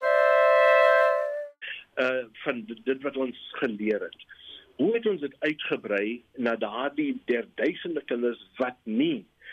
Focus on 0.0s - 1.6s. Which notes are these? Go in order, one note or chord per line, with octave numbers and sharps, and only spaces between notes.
C5 D5 E5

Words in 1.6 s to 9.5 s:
uh van dit wat ons geleer het? Hoe het ons dit uitgebrei na daardie der duisende kinders wat nie